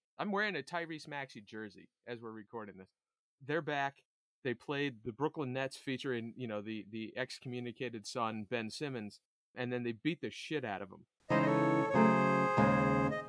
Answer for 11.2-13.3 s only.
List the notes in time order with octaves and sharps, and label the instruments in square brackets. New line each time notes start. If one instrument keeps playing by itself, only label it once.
[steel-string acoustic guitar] C#3 E3 G#3 D#4 [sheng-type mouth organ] C5 D#5
[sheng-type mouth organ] D#5
A4 C#5
C#5
[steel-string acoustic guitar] C#3 F#3 A3 [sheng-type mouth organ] G#4 C5
[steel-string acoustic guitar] D#2 C#3 G#3
[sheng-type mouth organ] D#5